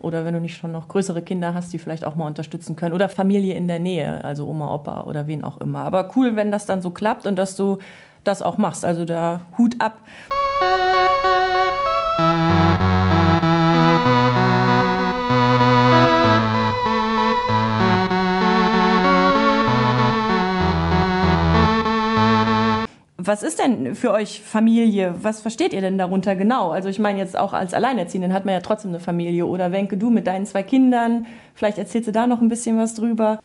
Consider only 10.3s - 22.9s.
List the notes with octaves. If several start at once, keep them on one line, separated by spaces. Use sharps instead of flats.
C#5
F#4
C#5
F#4
C#5
E5
E3
F#2
F#2
E3
E3
B3
B2
F#3
B3
B3
B2
B3
E4
A2
B4
A3
B4
A2
F#3
F#3
A3
F#3
C#4
A3
B2
A3
F#3
E2
F#3
E2
A3
A3
A2
A3